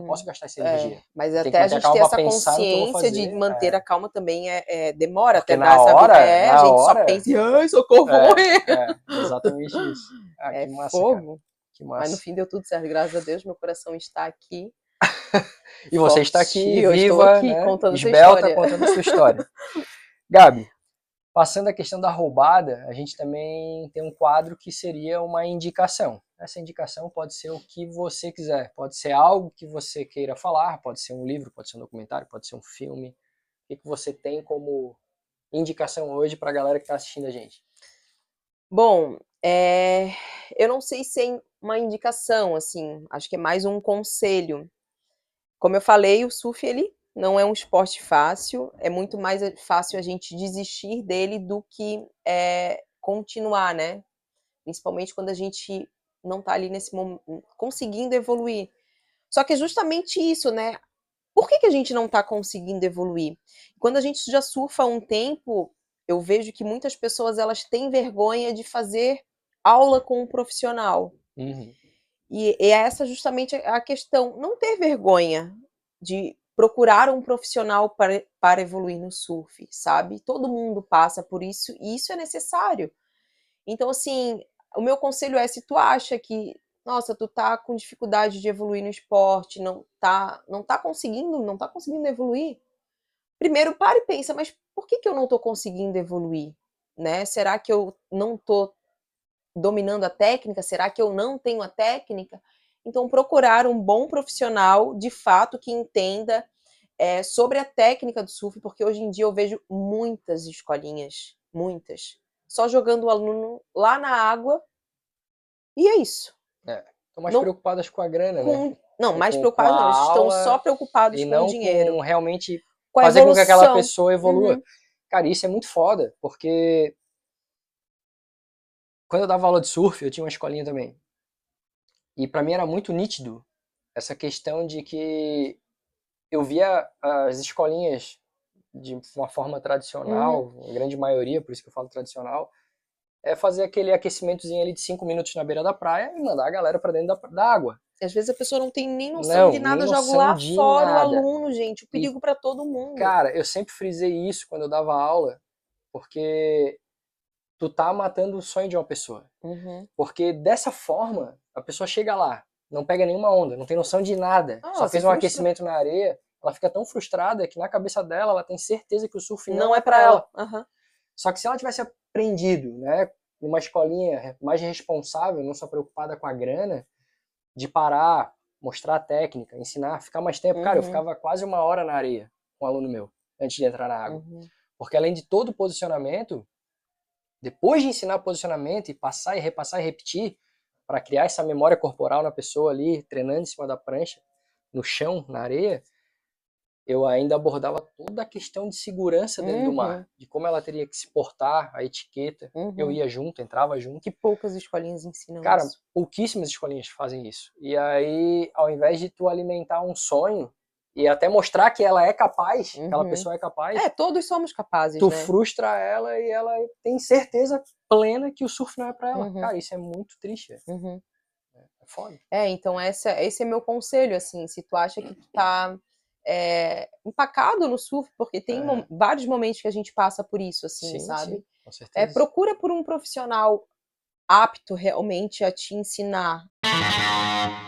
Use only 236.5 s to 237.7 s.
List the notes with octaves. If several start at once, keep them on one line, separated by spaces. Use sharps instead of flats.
A3
E3
G#2
G#3
G#2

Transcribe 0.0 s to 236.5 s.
Uhum. posso gastar essa É, energia. mas Tem até a gente ter essa consciência de manter é. a calma também é, é- demora Porque até na dar essa hora, é, a gente só hora- pensa, em, ai, socorro, vou É. morrer. É, exatamente isso. Ah, É massa, cara. Que Mas massa. no fim deu tudo certo, graças a Deus, meu coração está aqui. E você forte. está aqui, Eu estou viva, aqui né? contando sua esbelta, história. contando sua história. Gabi, Passando a questão da roubada, a gente também tem um quadro que seria uma indicação. Essa indicação pode ser o que você quiser, pode ser algo que você queira falar, pode ser um livro, pode ser um documentário, pode ser um filme. O que você tem como indicação hoje para a galera que está assistindo a gente? Bom, é... eu não sei se é uma indicação, assim, acho que é mais um conselho. Como eu falei, o surf ele não é um esporte fácil, é muito mais fácil a gente desistir dele do que é, continuar, né? Principalmente quando a gente não está ali nesse momento conseguindo evoluir. Só que é justamente isso, né? Por que, que a gente não está conseguindo evoluir? Quando a gente já surfa um tempo, eu vejo que muitas pessoas elas têm vergonha de fazer aula com um profissional. Uhum. E, e essa justamente a questão, não ter vergonha de procurar um profissional para, para evoluir no surf, sabe? Todo mundo passa por isso e isso é necessário. Então, assim, o meu conselho é se tu acha que, nossa, tu tá com dificuldade de evoluir no esporte, não tá, não tá conseguindo, não tá conseguindo evoluir, primeiro para e pensa, mas por que, que eu não tô conseguindo evoluir? Né? Será que eu não tô dominando a técnica? Será que eu não tenho a técnica? Então, procurar um bom profissional, de fato, que entenda é, sobre a técnica do surf, porque hoje em dia eu vejo muitas escolinhas, muitas, só jogando o aluno lá na água, e é isso. É, estão mais não, preocupadas com a grana, com, né? Não, mais preocupadas não, eles estão só preocupados com o dinheiro. Com realmente com fazer com que aquela pessoa evolua. Uhum. Cara, isso é muito foda, porque quando eu dava aula de surf, eu tinha uma escolinha também. E para mim era muito nítido essa questão de que eu via as escolinhas de uma forma tradicional, uhum. a grande maioria, por isso que eu falo tradicional, é fazer aquele aquecimentozinho ali de cinco minutos na beira da praia e mandar a galera para dentro da, da, água. Às vezes a pessoa não tem nem noção não, de nada, joga lá fora nada. o aluno, gente, o perigo para todo mundo. Cara, eu sempre frisei isso quando eu dava aula, porque tu tá matando o sonho de uma pessoa. Uhum. Porque dessa forma, a pessoa chega lá, não pega nenhuma onda, não tem noção de nada, ah, só fez um frustra... aquecimento na areia, ela fica tão frustrada que na cabeça dela ela tem certeza que o surf não, não é, é para ela. ela. Uhum. Só que se ela tivesse aprendido, né, numa escolinha mais responsável, não só preocupada com a grana, de parar, mostrar a técnica, ensinar, ficar mais tempo. Uhum. Cara, eu uhum. ficava quase uma hora na areia com um aluno meu, antes de entrar na água. Uhum. Porque além de todo o posicionamento, depois de ensinar posicionamento e passar e repassar e repetir, para criar essa memória corporal na pessoa ali, treinando em cima da prancha, no chão, na areia, eu ainda abordava toda a questão de segurança dentro uhum. do mar, uhum. de como ela teria que se portar, a etiqueta. Uhum. Eu ia junto, entrava junto. Que poucas escolinhas ensinam Cara, isso. pouquíssimas escolinhas fazem isso. E aí, ao invés de tu alimentar um sonho, e até mostrar que ela é capaz, uhum. aquela pessoa é capaz. É, todos somos capazes, Tu né? frustra ela e ela tem certeza plena que o surf não é para ela. Uhum. Cara, isso é muito triste. Uhum. É, é foda. É, então essa, esse é meu conselho, assim, se tu acha que tu tá é, empacado no surf, porque tem é. vários momentos que a gente passa por isso, assim, sim, sabe? Sim, com certeza. É, procura por um profissional apto realmente a te ensinar